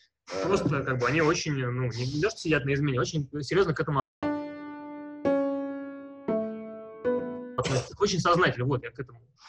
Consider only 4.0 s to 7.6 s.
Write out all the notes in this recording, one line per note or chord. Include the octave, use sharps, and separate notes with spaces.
D4
C#4
A3
B3
B3